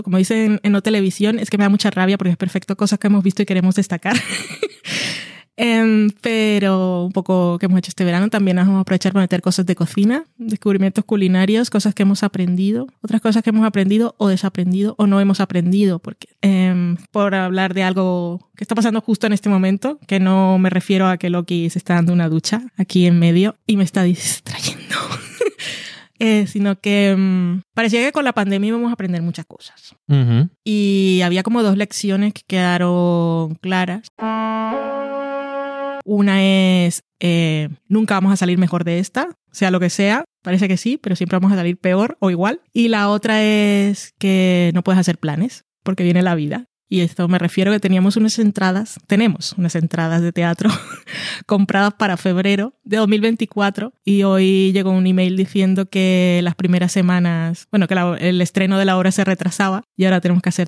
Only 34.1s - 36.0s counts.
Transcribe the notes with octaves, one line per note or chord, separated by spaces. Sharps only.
A3
C#4